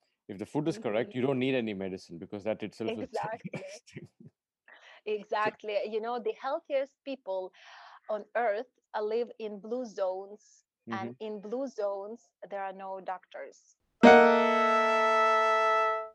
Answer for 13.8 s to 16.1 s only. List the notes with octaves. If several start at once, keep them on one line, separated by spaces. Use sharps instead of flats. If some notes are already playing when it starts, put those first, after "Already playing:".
A#3 A4 D#5 E5 F#5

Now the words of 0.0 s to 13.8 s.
if the food is correct mm-hmm. you don't need any medicine because that itself exactly. is exactly. You know the healthiest people on earth uh, live in blue zones mm-hmm. and in blue zones there are no doctors.